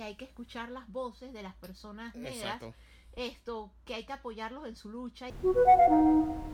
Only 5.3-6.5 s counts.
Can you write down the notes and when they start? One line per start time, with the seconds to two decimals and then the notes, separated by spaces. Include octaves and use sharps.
5.43 F#4
5.55 B4
5.66 F#5
5.78 F5
5.89 D#4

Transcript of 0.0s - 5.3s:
hay que escuchar las voces de las personas negras, esto, que hay que apoyarlos en su lucha